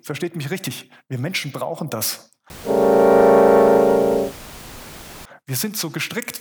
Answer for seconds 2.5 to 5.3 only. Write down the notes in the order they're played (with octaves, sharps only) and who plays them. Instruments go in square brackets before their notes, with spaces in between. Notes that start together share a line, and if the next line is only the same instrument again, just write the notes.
[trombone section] C#3 G3 A3 A#4